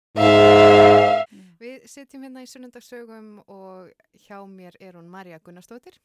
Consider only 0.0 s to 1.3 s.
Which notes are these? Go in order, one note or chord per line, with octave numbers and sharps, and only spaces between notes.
G#2 E5 F5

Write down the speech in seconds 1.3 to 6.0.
já. Við sitjum hérna í sunnundagsögum og hjá mér er hún Marja Gunnarsdóttir.